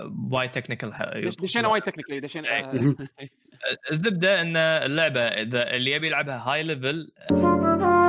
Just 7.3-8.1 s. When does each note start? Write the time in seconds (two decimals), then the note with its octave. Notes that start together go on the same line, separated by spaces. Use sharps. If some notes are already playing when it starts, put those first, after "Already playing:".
Already playing: F#2 C#3 F#3 A3 D4
7.41 F4
7.61 E4
7.79 G4
7.84 F4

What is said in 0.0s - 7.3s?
وايد technical دش- دشينا وايد technically دشينا. إيه. آه، الزبدة إن اللعبة إذا اللي يبي يلعبها high level